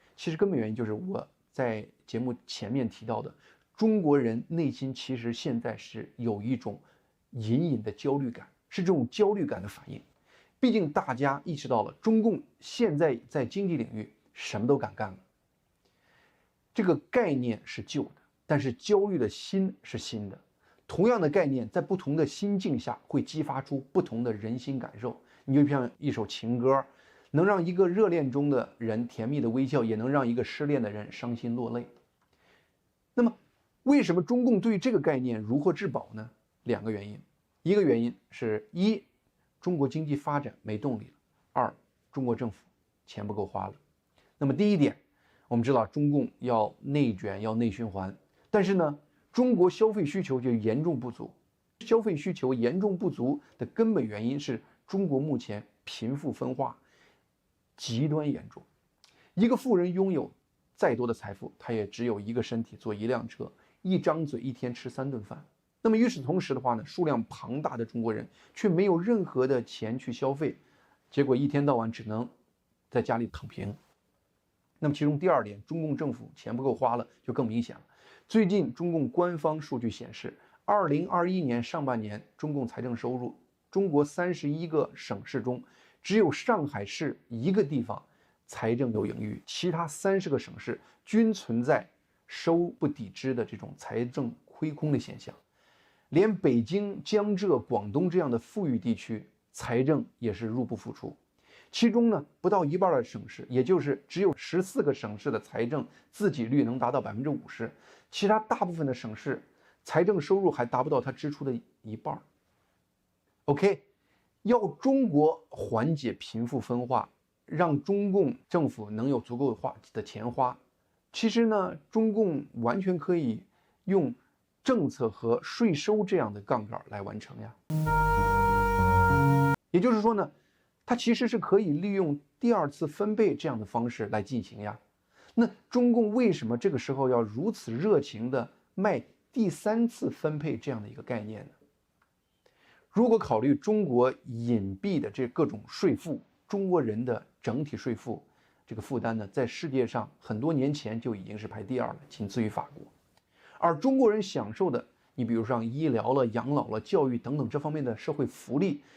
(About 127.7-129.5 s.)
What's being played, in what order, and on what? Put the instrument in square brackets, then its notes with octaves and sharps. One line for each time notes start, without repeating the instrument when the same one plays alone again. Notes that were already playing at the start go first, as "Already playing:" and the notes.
Already playing: [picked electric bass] D#3
[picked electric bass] G1 [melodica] A#4
[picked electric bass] G2
G1
F#2
C#3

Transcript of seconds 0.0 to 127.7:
其实根本原因就是我在节目前面提到的，中国人内心其实现在是有一种隐隐的焦虑感，是这种焦虑感的反应。毕竟大家意识到了，中共现在在经济领域什么都敢干了。这个概念是旧的。但是焦虑的心是新的，同样的概念在不同的心境下会激发出不同的人心感受。你就像一首情歌，能让一个热恋中的人甜蜜的微笑，也能让一个失恋的人伤心落泪。那么，为什么中共对这个概念如获至宝呢？两个原因，一个原因是一，中国经济发展没动力了；二，中国政府钱不够花了。那么第一点，我们知道中共要内卷，要内循环。但是呢，中国消费需求就严重不足。消费需求严重不足的根本原因是中国目前贫富分化极端严重。一个富人拥有再多的财富，他也只有一个身体坐一辆车，一张嘴一天吃三顿饭。那么与此同时的话呢，数量庞大的中国人却没有任何的钱去消费，结果一天到晚只能在家里躺平。那么其中第二点，中共政府钱不够花了，就更明显了。最近中共官方数据显示，二零二一年上半年中共财政收入，中国三十一个省市中，只有上海市一个地方财政有盈余，其他三十个省市均存在收不抵支的这种财政亏空的现象。连北京、江浙、广东这样的富裕地区，财政也是入不敷出。其中呢，不到一半的省市，也就是只有十四个省市的财政自给率能达到百分之五十，其他大部分的省市财政收入还达不到它支出的一半。OK，要中国缓解贫富分化，让中共政府能有足够的花的钱花，其实呢，中共完全可以用。政策和税收这样的杠杆来完成呀，